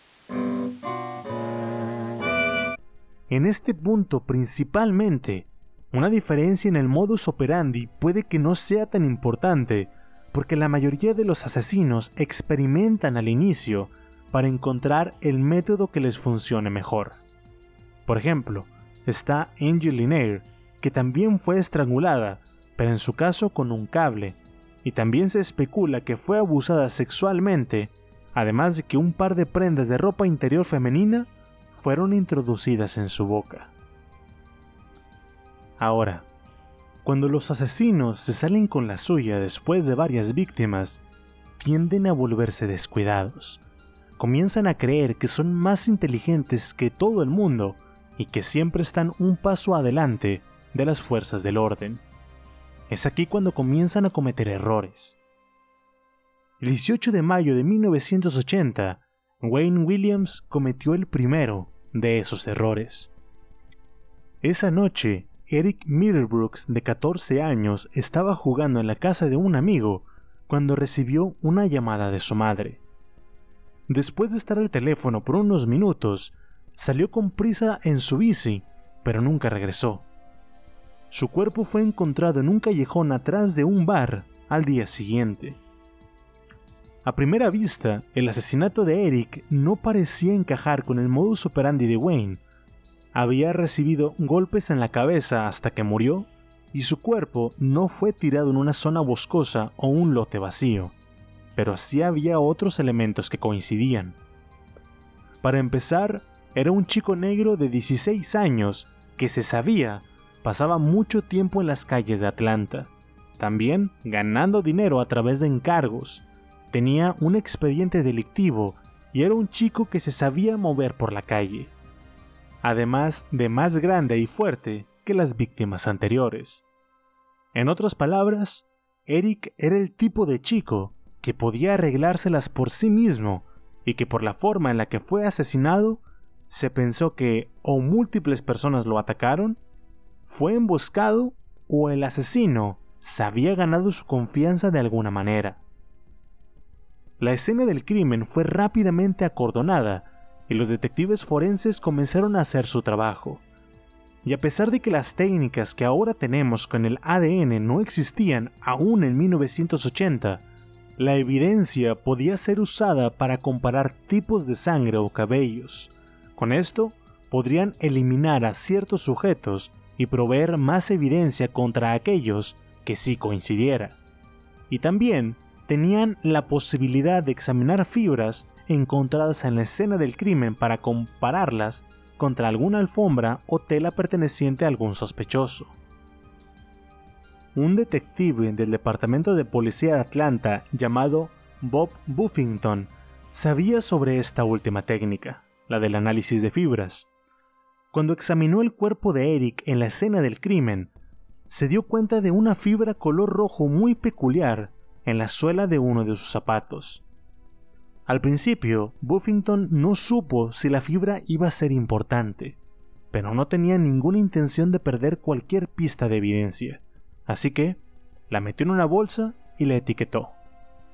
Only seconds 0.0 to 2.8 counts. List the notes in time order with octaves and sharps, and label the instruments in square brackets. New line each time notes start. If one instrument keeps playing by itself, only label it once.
[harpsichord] B1 G2 C3
[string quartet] B2 [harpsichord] D4 F4 F#4
[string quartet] A#2 G#3 [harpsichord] C#3 B4
[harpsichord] A#1 E2 [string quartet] E5 D6 F#6